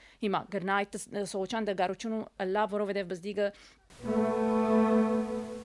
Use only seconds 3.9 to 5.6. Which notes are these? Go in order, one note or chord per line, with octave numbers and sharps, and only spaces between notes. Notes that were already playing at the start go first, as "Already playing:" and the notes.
A3 B3